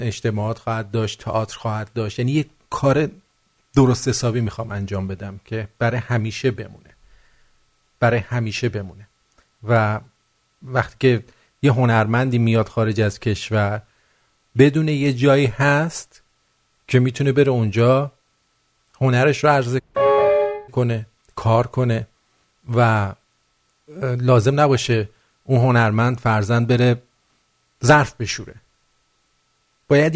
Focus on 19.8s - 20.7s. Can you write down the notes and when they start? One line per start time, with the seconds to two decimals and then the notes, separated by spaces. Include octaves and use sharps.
19.96 G#4 C#5
20.18 D5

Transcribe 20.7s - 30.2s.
کنه. کار کنه و لازم نباشه اون هنرمند فرزند بره ظرف بشوره. باید